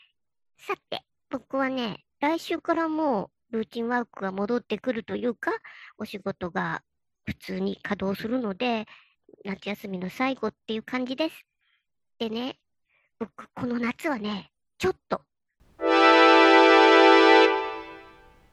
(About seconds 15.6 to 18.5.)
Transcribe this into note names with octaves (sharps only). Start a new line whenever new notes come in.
E4 G4 A4 B4 D5 E5